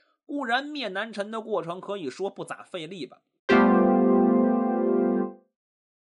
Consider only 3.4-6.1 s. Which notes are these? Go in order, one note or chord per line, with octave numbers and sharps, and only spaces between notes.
G3 A3 B3 F4 G4 C5